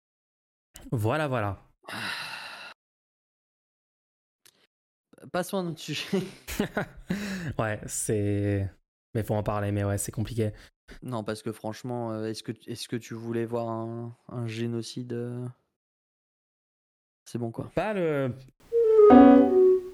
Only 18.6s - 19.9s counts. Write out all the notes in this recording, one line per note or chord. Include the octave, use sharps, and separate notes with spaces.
A#4
A4
G#4
B3 C#4 G4
F#4